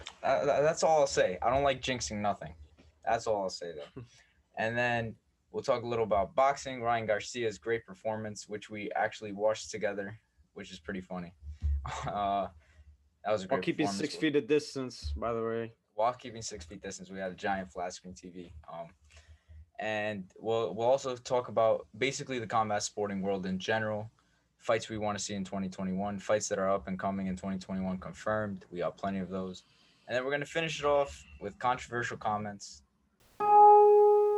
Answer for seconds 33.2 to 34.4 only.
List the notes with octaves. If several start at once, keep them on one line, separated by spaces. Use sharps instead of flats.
G#4